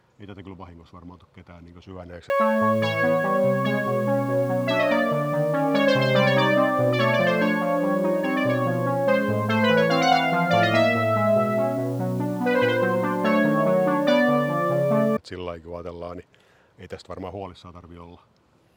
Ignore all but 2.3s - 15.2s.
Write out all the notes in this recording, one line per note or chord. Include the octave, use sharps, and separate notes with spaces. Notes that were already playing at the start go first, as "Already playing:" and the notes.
Already playing: C#5
A3
A2
E3 C#5
B3
G3
C3
G#3 C#5
B2
C#4
B2
F#3
D4 E5
D#5
A#3 D5
D3
D#3
C#4
G#3 C#5
C5
C3
C5
G3 D5
C#5
D#4 D5
C4
B2
D5
A3 C#5
D5
F3
C5
D4 C#5
F3
G3
D#4
C4 C#5
D5
B2 C#5
F3
C#4
G#3 C5
A2
A3 C5
B4
E3
C#5
C4 F5
F#5
E3 F5
F3
A2 D5
D#5
A#3 E5
A2
G#3
B2
C#4
B2
F#3
D4
B3
B4
C5
A#2 B4
C5
F#3
D4
A3 C#5
D#3
F#3
D4
B3 D5
D3
F3
C#3
A3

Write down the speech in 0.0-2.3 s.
ei tätä kyllä vahingossa varmaan tule ketään niin syöneeksi.